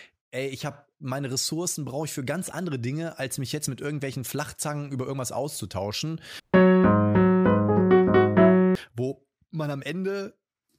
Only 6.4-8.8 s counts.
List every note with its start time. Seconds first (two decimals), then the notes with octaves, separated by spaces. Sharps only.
6.54 F#3 C#5
6.84 G#2
7.15 F#3
7.45 G#2 B4
7.69 G#4
7.77 F#3
7.91 F#4
8.07 G#2
8.14 F#4
8.37 F#3 E4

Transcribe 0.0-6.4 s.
ey, ich habe meine Ressourcen brauche ich für ganz andere Dinge, als mich jetzt mit irgendwelchen Flachzangen über irgendwas auszutauschen,